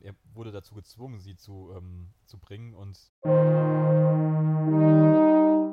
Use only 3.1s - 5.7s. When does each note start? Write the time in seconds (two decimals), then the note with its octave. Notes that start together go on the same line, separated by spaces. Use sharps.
3.25 A#2 D#3 C5
4.68 G3 D#4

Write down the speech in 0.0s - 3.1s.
er wurde dazu gezwungen, sie zu, ähm, zu bringen und